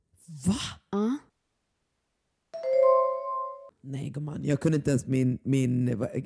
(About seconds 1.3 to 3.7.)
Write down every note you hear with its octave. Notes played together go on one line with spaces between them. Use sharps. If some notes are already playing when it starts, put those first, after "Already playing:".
E5
C5
C#5
C6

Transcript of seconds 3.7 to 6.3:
Nej gumman, jag kunde inte ens min, min,